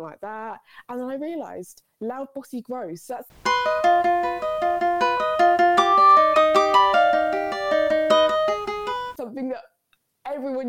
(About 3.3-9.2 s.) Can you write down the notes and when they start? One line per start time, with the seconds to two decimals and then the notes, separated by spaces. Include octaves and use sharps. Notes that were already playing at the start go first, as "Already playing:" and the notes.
3.45 B4 C6
3.66 D#5
3.84 F4
4.04 F4
4.23 B4
4.42 D#5
4.62 F4
4.81 F4
5.01 B4
5.20 D#5
5.39 F4
5.59 F4
5.77 G4 D6
5.97 D5
6.17 D#4
6.36 D#4 D#6
6.55 G4 D6
6.74 D5 B5
6.93 D#4 F5
7.13 D#4
7.33 G4
7.52 D5
7.71 D#4
7.90 D#4
8.10 B4 D#5
8.29 D#5
8.48 G#4
8.67 G#4
8.87 B4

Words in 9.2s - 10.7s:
something that everyone